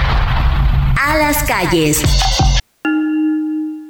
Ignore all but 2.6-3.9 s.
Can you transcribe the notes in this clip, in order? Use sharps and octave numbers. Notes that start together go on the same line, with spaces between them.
D#4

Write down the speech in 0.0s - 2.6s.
A las calles.